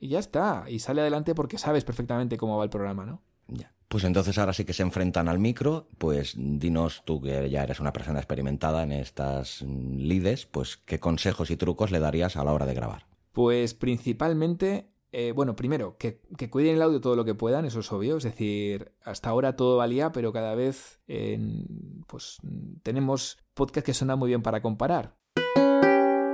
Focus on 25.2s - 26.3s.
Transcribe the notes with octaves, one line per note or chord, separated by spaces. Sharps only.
B4
C#4
G4